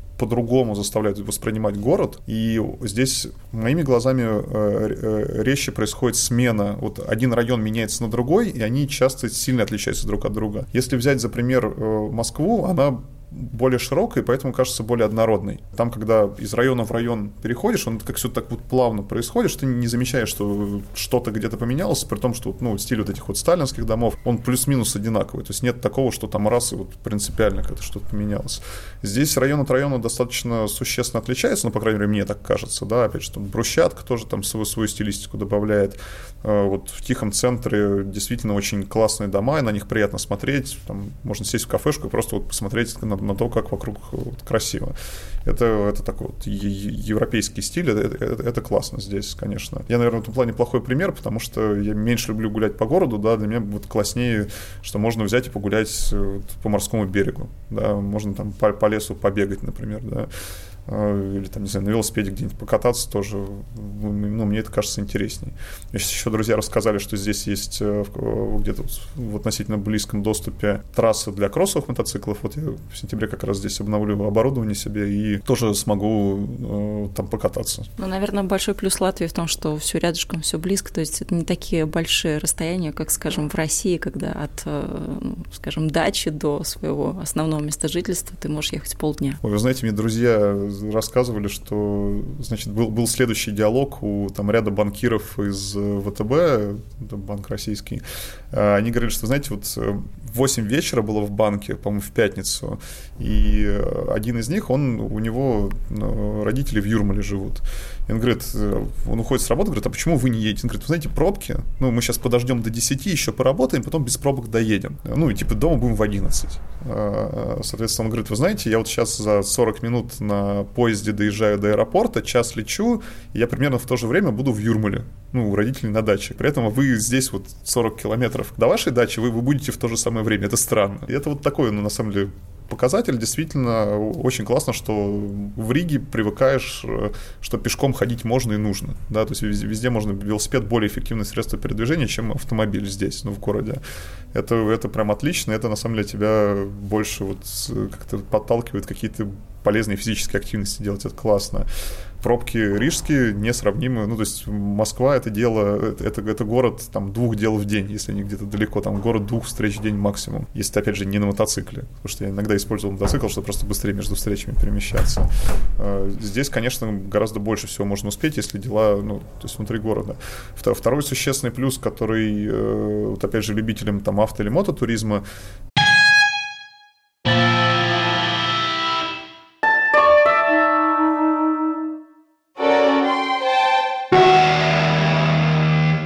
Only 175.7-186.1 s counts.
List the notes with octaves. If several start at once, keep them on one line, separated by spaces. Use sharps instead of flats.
G#5
A#2 F3 E4 G4 A6
A5
D5 C#6
E5
D#4
C#4 F#4 A4 A#4 D5
G5 C6
C5 G5 A5
D#2 F#4 E5